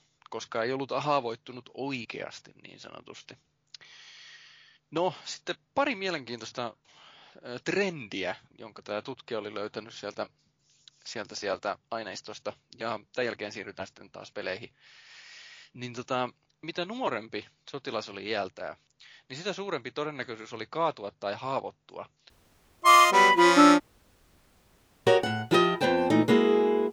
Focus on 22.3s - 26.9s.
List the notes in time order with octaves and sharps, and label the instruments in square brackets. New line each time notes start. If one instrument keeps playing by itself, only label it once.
[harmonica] F4 D#5 C6 [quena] D6
[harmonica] F#3 G3 B3 [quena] B5
[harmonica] F3 C#4 [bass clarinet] F4 [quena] B5
[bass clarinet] D4 [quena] E6
[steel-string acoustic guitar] F#4 G4 A#4 C#5 D#5 F#5
A2 F#5
F3 E4 F4 G4 A#4 D#5
F2 A#3 B3 C5 G5 A5
A#2 E3 A3 D#4
G#3 A#3 E4 F#4 G#4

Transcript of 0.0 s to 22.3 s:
koska ei ollut haavoittunut oikeasti niin sanotusti. No, sitten pari mielenkiintoista trendiä, jonka tämä tutkija oli löytänyt sieltä, sieltä, sieltä aineistosta, ja tämän jälkeen siirrytään sitten taas peleihin. Niin tota, mitä nuorempi sotilas oli iältään, niin sitä suurempi todennäköisyys oli kaatua tai haavoittua.